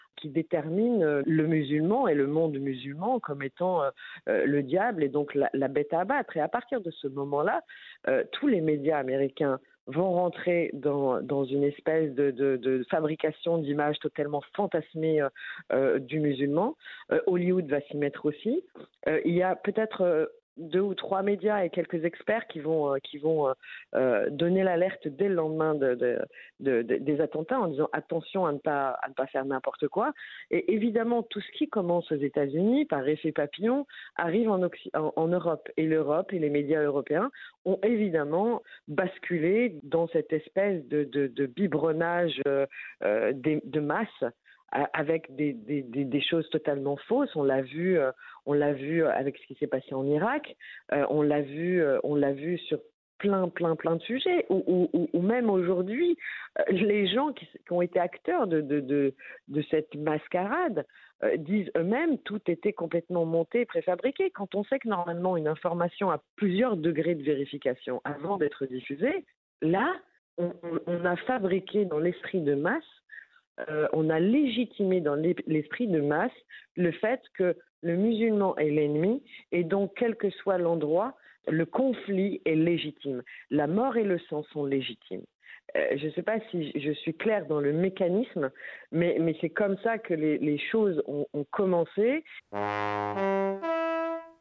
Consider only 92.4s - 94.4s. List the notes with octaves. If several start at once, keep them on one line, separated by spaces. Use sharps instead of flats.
G#2
G3
E4